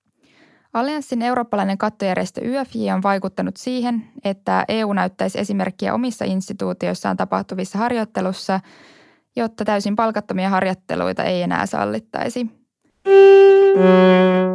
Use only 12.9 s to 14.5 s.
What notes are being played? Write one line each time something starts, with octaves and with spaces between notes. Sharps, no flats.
G4
F#3